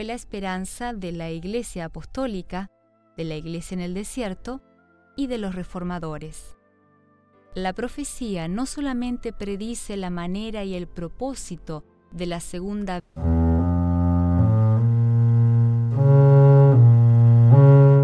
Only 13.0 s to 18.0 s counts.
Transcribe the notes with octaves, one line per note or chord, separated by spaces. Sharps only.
E2
F2
A2
A#2
C#3
A#2
C#3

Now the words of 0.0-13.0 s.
la esperanza de la Iglesia Apostólica, de la Iglesia en el desierto y de los reformadores. La profecía no solamente predice la manera y el propósito de la segunda